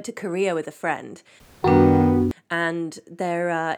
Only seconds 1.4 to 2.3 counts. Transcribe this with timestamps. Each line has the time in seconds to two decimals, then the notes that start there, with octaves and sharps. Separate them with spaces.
1.64 F#2 D#3 G3 B3 D4 F#4